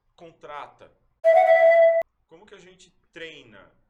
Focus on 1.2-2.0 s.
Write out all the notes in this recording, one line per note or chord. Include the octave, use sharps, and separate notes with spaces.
E5
F#5
E5